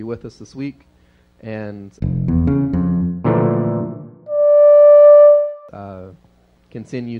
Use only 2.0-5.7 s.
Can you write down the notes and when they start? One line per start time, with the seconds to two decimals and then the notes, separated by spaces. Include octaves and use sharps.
2.02 F1
2.28 E2
2.47 C#3
2.73 F2
3.24 A#2 D3 E3 F3 A3
4.29 D5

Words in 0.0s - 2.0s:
with us this week and